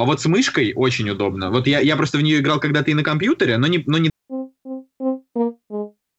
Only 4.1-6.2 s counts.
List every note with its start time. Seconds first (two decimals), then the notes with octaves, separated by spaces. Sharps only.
4.31 C4
4.66 C4
5.01 C4
5.36 A#3
5.71 G#3